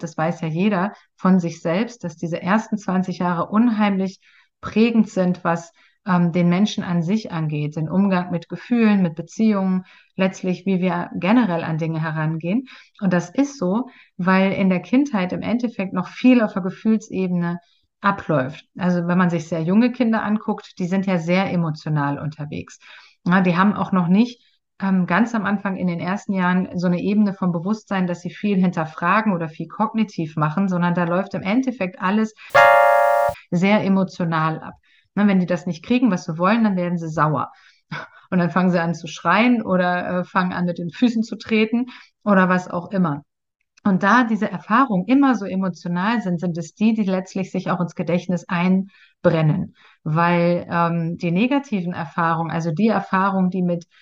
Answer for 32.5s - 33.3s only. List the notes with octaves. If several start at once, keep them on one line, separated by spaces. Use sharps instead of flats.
C#5 D5 F5 G#5 A#5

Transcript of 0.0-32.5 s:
Das weiß ja jeder von sich selbst, dass diese ersten 20 Jahre unheimlich prägend sind, was ähm, den Menschen an sich angeht, den Umgang mit Gefühlen, mit Beziehungen, letztlich wie wir generell an Dinge herangehen. Und das ist so, weil in der Kindheit im Endeffekt noch viel auf der Gefühlsebene abläuft. Also wenn man sich sehr junge Kinder anguckt, die sind ja sehr emotional unterwegs. Ja, die haben auch noch nicht ähm, ganz am Anfang in den ersten Jahren so eine Ebene vom Bewusstsein, dass sie viel hinterfragen oder viel kognitiv machen, sondern da läuft im Endeffekt alles